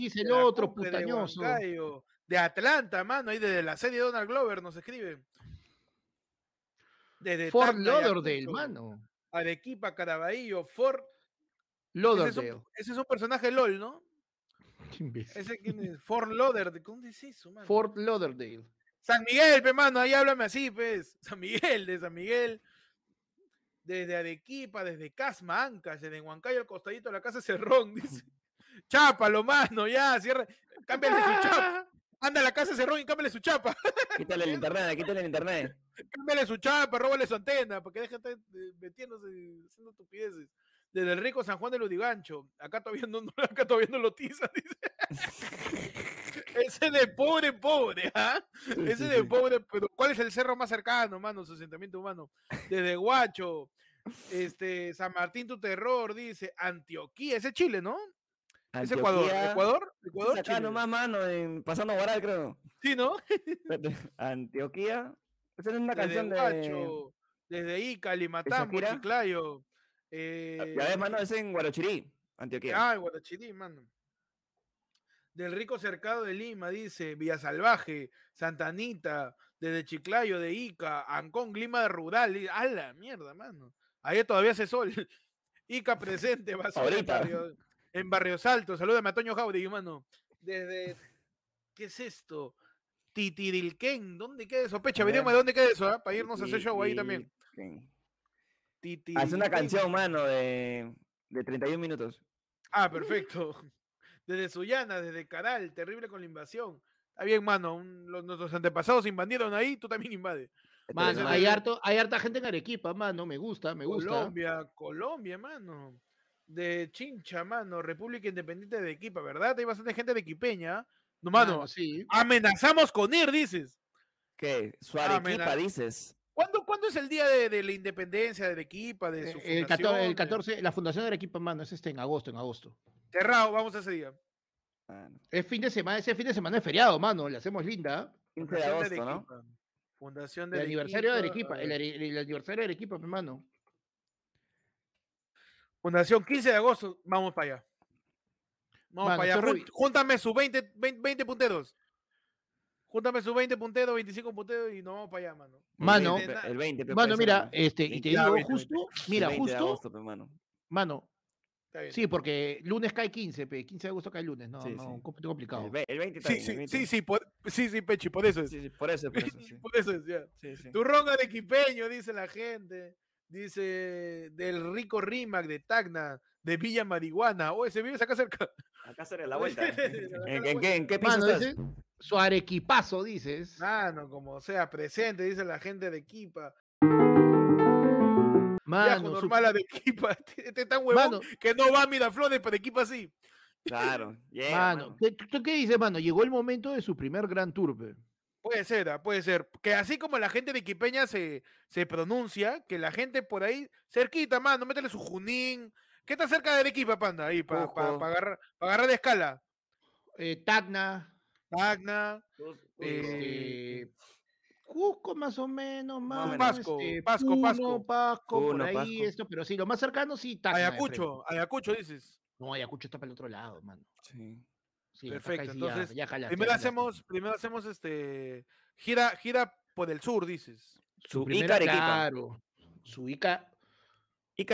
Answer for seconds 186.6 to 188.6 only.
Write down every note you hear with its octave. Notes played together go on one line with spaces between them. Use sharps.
D#3
A4
B3 G#4
D#3 G4
G3 A4
D#3
A4
B3
C4
A3
B2
F#3